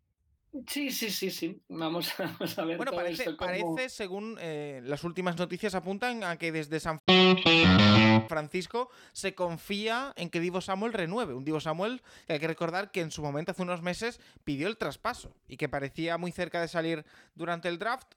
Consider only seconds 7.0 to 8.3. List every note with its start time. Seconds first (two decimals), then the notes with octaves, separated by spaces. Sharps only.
7.09 F#3
7.46 E3
7.63 F#2
7.78 G#2
7.95 A2